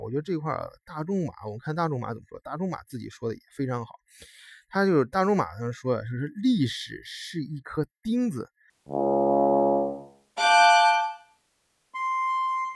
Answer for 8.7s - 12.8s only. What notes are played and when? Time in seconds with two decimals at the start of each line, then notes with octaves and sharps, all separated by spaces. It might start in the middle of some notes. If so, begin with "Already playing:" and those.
8.89 C#2
10.38 F5 A5 D6 F#6 G6
11.94 C6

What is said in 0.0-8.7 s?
我觉得这块大仲马，我们看大仲马怎么说，大仲马自己说的也非常好。他就是大仲马上说的，就是历史是一颗钉子，